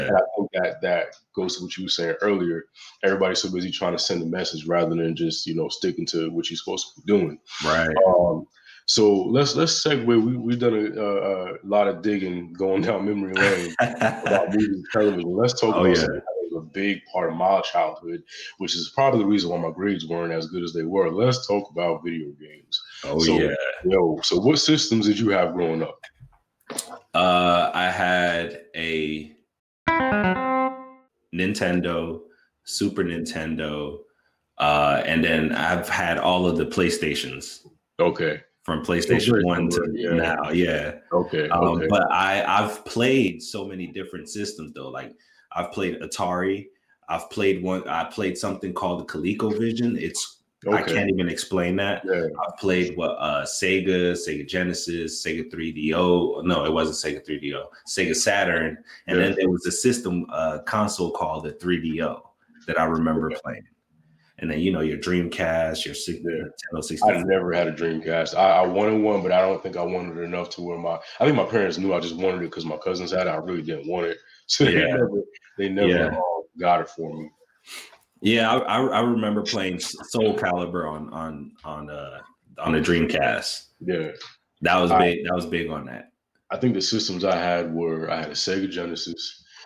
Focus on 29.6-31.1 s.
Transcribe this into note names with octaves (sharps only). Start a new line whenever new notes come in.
E4
C4
G#3
F#3
C4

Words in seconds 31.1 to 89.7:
Nintendo, Super Nintendo, uh, and then I've had all of the PlayStations. Okay. From PlayStation One to yeah. now, yeah. Okay. Um, okay. But I I've played so many different systems though. Like I've played Atari, I've played one. I played something called the ColecoVision. It's okay. I can't even explain that. Yeah. I played what uh, Sega, Sega Genesis, Sega 3DO. No, it wasn't Sega 3DO. Sega Saturn, and yeah. then there was a system uh, console called the 3DO that I remember playing. And then you know your Dreamcast, your. Nintendo 64. I never had a Dreamcast. I, I, wanted one, but I don't think I wanted it enough to where my. I think my parents knew I just wanted it because my cousins had it. I really didn't want it, so they never, they never yeah. Um, got it for me. Yeah, I, I, remember playing Soul Calibur on on on uh on the Dreamcast. Yeah, that was big. I, that was big on that. I think the systems I had were I had a Sega Genesis,